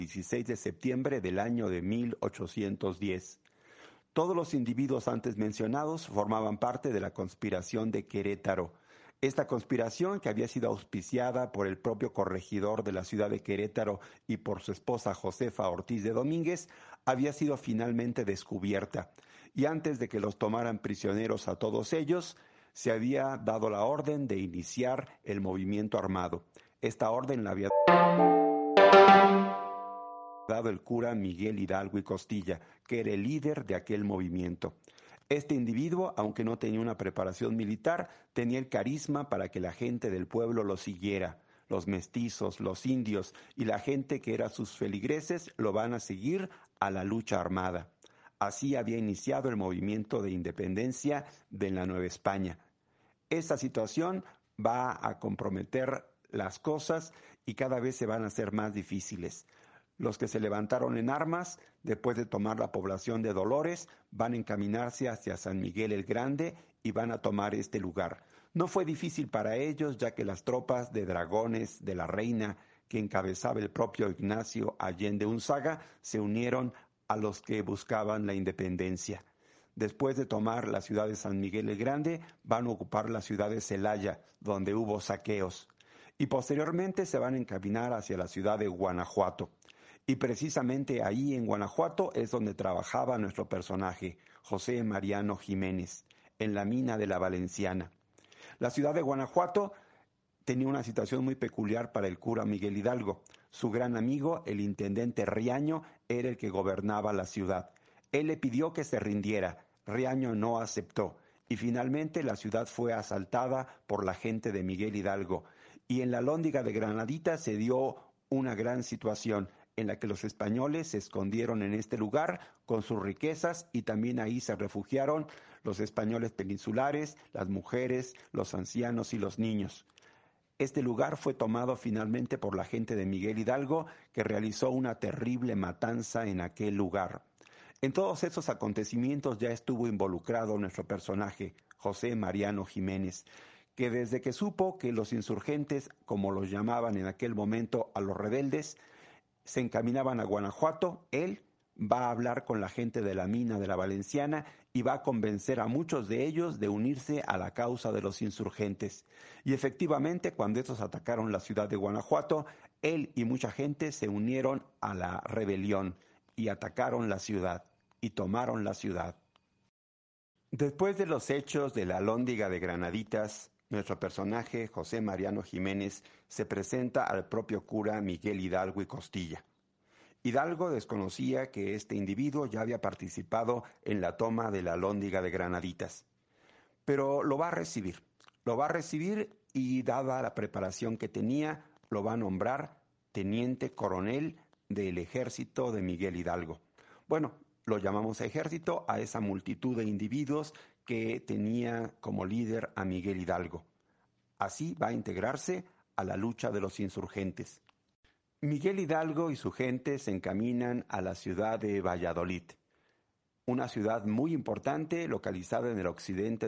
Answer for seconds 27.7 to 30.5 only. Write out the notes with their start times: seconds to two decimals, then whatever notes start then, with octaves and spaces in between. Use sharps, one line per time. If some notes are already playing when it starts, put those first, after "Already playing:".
Already playing: B4 D5 A5
27.88 F3
28.17 D4 A4 E5 G5
28.77 G3 B4 F5 B5 D6
28.93 G3
29.08 G3